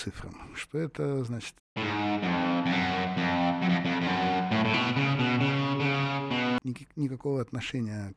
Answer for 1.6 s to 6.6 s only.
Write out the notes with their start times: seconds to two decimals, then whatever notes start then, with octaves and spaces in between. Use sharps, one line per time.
1.77 A2
1.82 G#2
2.22 F#2
2.27 F2
2.66 F2
2.72 F#2
3.17 F2
3.62 F#2
3.69 F2
3.85 F2
4.01 F2
4.07 F#2
4.51 A2
4.65 A2
4.74 B2
4.96 C#3
5.19 B2
5.41 C#3
5.80 D3
5.85 C#3
6.31 B2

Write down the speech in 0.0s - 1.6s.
цифрам, что это, значит,